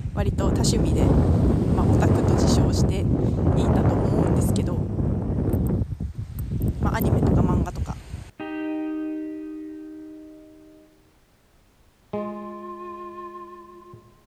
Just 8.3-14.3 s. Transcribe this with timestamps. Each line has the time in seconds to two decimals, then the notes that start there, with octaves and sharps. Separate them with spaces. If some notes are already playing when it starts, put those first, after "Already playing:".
8.40 D#4 G4
12.13 G#3 F4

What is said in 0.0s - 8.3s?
割と多趣味で、まあ、オタクと自称していいんだと思うんですけど、まあ、アニメとか漫画とか